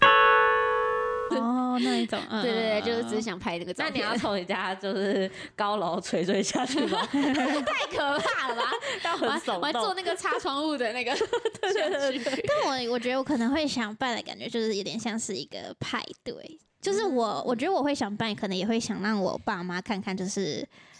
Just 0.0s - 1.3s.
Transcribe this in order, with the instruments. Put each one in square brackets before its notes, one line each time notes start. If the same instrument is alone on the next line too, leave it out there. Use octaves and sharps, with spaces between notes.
[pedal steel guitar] A4 B4 C#5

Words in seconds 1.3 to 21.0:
哦那一种，嗯 对对对，就是只是想拍那个照片，那你要从你家就是高楼垂坠下去吗？太可怕了吧！但很我还。我还做那个擦窗户的那个但我我觉得我可能会想办的感觉，就是有点像是一个派对。就是我，我觉得我会想办，可能也会想让我爸妈看看，就是